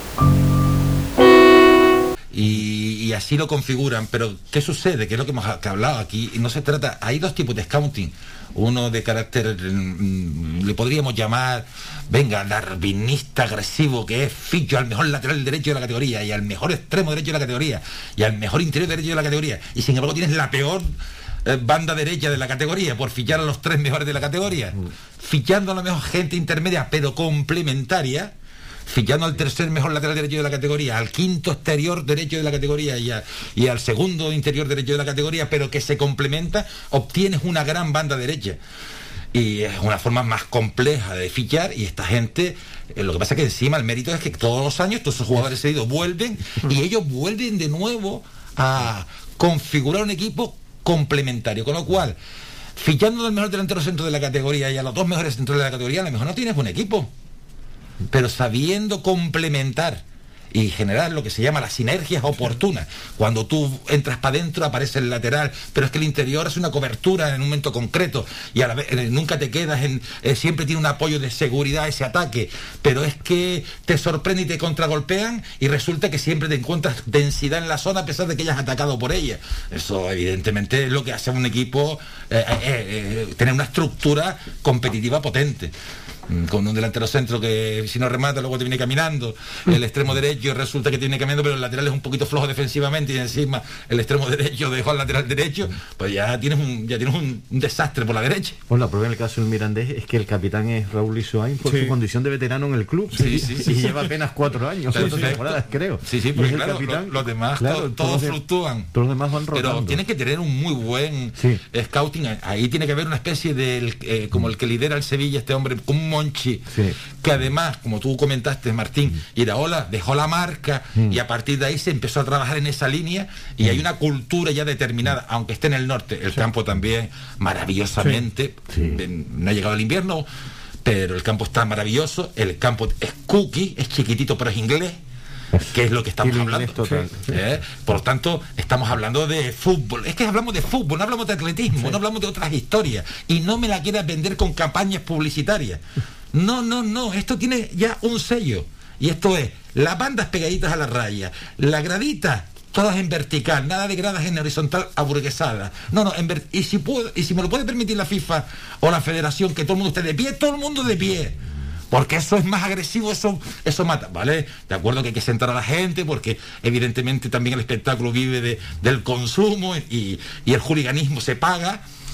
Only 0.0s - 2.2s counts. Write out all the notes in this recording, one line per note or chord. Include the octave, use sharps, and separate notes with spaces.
F#1 D6
C4 E4 F#4 B4 G7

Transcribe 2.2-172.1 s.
Y, así lo configuran, pero ¿qué sucede? Que es lo que hemos hablado aquí, y no se trata, hay dos tipos de scouting, uno de carácter, mm, le podríamos llamar, venga, darwinista agresivo, que es ficho al mejor lateral derecho de la categoría y al mejor extremo derecho de la categoría y al mejor interior derecho de la categoría, y sin embargo tienes la peor eh, banda derecha de la categoría por fichar a los tres mejores de la categoría, mm. fichando a la mejor gente intermedia, pero complementaria fichando al tercer mejor lateral derecho de la categoría, al quinto exterior derecho de la categoría y, y al segundo interior derecho de la categoría, pero que se complementa, obtienes una gran banda derecha. Y es una forma más compleja de fichar y esta gente eh, lo que pasa es que encima el mérito es que todos los años todos esos jugadores cedidos vuelven y ellos vuelven de nuevo a configurar un equipo complementario. Con lo cual fichando al mejor delantero centro de la categoría y a los dos mejores centros de la categoría a lo mejor no tienes un equipo pero sabiendo complementar y generar lo que se llama las sinergias oportunas. Cuando tú entras para adentro aparece el lateral, pero es que el interior es una cobertura en un momento concreto y a la vez eh, nunca te quedas en eh, siempre tiene un apoyo de seguridad ese ataque, pero es que te sorprende y te contragolpean y resulta que siempre te encuentras densidad en la zona a pesar de que hayas atacado por ella. Eso evidentemente es lo que hace a un equipo eh, tener una estructura competitiva potente. Mm, con un delantero centro que si no remata luego te viene caminando, el extremo derecho resulta que tiene caminando, pero el lateral es un poquito flojo defensivamente y encima el extremo derecho dejó al lateral derecho, pues ya tienes un, ya tienes un, desastre por la derecha. Pues la prueba en el caso del Mirandés es que el capitán es Raúl Isoain por su condición de veterano en el club y, lleva apenas cuatro años, temporadas, creo. Sí, sí, porque claro, los, demás todos, fluctúan. Todos los demás van Pero tienes que tener un muy buen scouting. Ahí tiene que haber una especie de, eh, como el que lidera el Sevilla, este hombre, Monchi, que además, como tú comentaste, Martín, mm. Iraola dejó la marca mm. y a partir de ahí se empezó a trabajar en esa línea y hay mm. una cultura ya determinada, aunque esté en el norte, el campo también maravillosamente, no ha llegado el invierno, pero el campo está maravilloso, el campo es cookie, es chiquitito pero es inglés que es lo que estamos hablando. ¿Eh? Por lo tanto, estamos hablando de fútbol. Es que hablamos de fútbol, no hablamos de atletismo, no hablamos de otras historias. Y no me la quieras vender con campañas publicitarias. No, no, no. Esto tiene ya un sello. Y esto es las bandas pegaditas a la raya, la gradita todas en vertical, nada de gradas en horizontal aburguesada. No, no, en y si puedo, y si me lo puede permitir la FIFA o la Federación que todo el mundo esté de pie, todo el mundo de pie porque eso es más agresivo, eso, eso mata, ¿vale? De acuerdo que hay que sentar a la gente, porque evidentemente también el espectáculo vive de, del consumo y, y el juliganismo se paga,